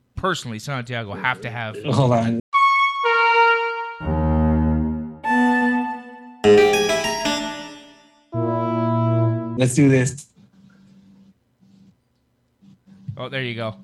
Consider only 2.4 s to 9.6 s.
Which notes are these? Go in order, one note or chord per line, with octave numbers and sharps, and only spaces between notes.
C#6
A#4
D#2
B3 A5
G#2
G4
G#5
E4
A#5
D4
A#2 E4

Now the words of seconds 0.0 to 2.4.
personally, Santiago, have to have. Hold on.